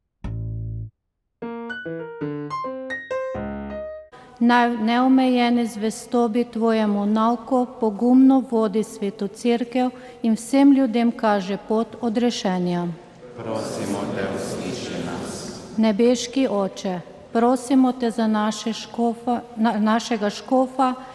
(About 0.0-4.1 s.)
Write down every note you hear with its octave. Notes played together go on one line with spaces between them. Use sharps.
A1
A#3
F#6
E3
A#4
D3
C6
C4
A#6
C5
C#2
D#5